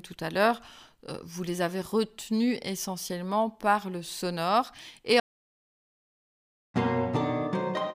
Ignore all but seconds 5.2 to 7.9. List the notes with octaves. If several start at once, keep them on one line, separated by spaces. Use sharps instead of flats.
F#2 B2 A#3 C#4 C6
B2 D#3 D4 A4
F#3 C5
D#5 G5 C6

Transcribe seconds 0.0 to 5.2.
tout à l'heure, euh, vous les avez retenus essentiellement par le sonore. Et